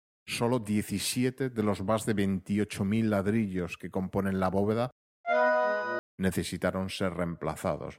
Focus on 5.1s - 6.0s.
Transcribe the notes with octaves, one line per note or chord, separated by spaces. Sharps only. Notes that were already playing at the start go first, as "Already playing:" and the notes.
F5
B3 B4 D#5
B3
G#3
A#2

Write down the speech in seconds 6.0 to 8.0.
necesitaron ser reemplazados.